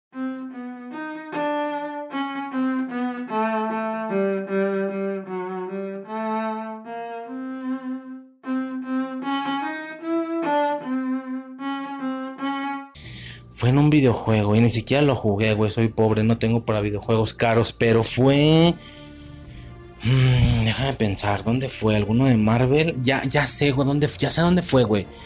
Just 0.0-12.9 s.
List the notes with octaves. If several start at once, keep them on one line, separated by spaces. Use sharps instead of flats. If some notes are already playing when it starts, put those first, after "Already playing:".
C4
B3
D#4
D4
C#4
C4
B3
A3
A3
G3
G3
G3
F#3
G3
A3
A#3
C4
C4
C4
C#4
D#4
E4
D4
C4
C#4
C4
C#4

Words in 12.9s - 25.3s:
fue en un videojuego y ni siquiera lo jugué, güey. Soy pobre, no tengo para videojuegos caros, pero fue. Mm, déjame pensar, ¿dónde fue? ¿Alguno de Marvel? Ya, ya sé, güey, ¿dónde, ya sé dónde fue, güey.